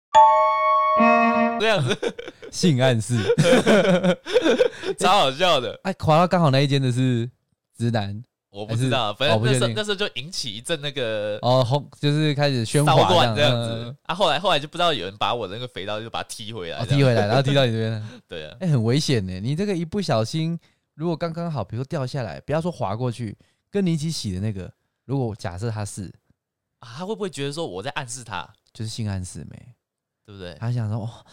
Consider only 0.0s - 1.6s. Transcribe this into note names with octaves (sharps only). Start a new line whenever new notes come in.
D#5 A5 C#6
A#3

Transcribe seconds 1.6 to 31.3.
这样子，性暗示，超好笑的。哎，滑到刚好那一间的是直男。我不知道，反正那时候那时候就引起一阵那个哦，轰，就是开始喧哗这样子啊。后来后来就不知道有人把我的那个肥皂就把它踢回来，踢回来，然后踢到你这边。对啊，哎，很危险呢。你这个一不小心，如果刚刚好，比如说掉下来，不要说滑过去，跟你一起洗的那个，如果假设他是啊，他会不会觉得说我在暗示他，就是性暗示没？对不对？他想说哦，